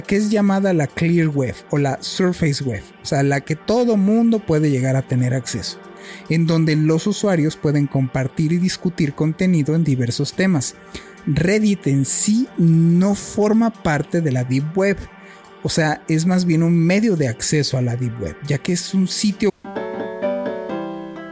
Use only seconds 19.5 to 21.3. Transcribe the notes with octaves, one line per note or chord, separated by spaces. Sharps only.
G3
F#3 A3 A4
G3
F#3 A3
G3 B3 D5
F#3 A3
E3 G3 C5
E4